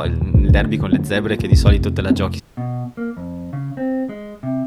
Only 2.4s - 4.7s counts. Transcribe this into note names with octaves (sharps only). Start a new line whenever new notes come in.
B2
A#3
F2
C#3
C4
G#3
C3